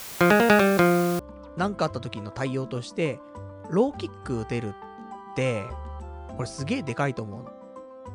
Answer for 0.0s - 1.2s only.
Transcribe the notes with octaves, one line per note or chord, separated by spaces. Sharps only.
F3
G#3
A#3
G#3
G3
F3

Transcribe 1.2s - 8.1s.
なんかあった時の対応として、ローキック打てるって、これすげえでかいと思うの。